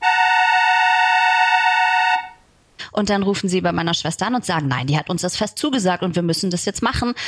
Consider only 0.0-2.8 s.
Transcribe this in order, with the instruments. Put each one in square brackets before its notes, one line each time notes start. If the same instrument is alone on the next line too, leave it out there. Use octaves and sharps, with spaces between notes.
[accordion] F#5 A5 A#5